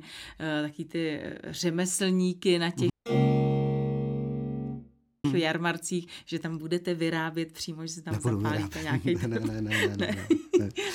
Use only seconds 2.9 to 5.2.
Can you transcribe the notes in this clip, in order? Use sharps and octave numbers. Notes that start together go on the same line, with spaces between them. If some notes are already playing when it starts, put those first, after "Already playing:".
C#2 A#3